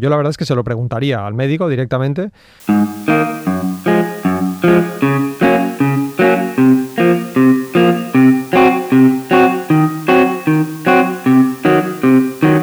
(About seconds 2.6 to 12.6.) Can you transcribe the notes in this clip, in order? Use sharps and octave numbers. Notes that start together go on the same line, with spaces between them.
G#2
D#3 A#3
F#2
F3 G#3
F#2
F3 G#3
C#3
F#3 A#3 C#4
C#3
F#3 A#3 C#4
C3
F3 A#3
C3
F3 A#3
C3
F#3 C4 F#4
C3
F#3 C4 F#4
D#3
F#3 C4 F#4
D#3
F#3 C4 F#4
C3
D#3 F#3
C3
D#3 F#3